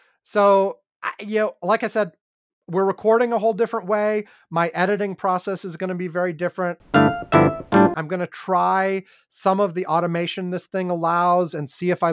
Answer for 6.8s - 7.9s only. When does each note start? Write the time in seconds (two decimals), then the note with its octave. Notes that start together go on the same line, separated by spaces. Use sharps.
6.94 G2 D3 A3 E4 F5
7.32 G2 D3 F3 B3 E4 E5
7.72 A2 G3 D4 F4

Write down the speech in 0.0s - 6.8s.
so you know, like I said, we're recording a whole different way. My editing process is going to be very different.